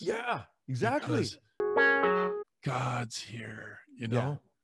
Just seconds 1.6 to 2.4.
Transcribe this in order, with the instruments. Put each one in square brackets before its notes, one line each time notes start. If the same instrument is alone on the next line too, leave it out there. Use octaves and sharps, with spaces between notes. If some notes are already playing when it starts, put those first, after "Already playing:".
Already playing: [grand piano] F#4 G#4
[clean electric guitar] C#4 [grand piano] A#4
[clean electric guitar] F#3 [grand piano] G#4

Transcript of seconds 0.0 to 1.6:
Yeah, exactly. Because